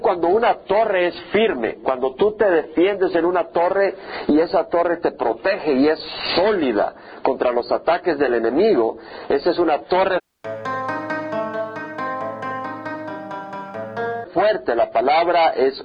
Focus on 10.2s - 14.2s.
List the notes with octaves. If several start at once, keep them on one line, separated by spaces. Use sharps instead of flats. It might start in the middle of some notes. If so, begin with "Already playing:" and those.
A2
C4
D#4
D#4
A3
A3
D#4
C4
A2
C4
D#4
D#4
G3
G3
G3
A2
A#3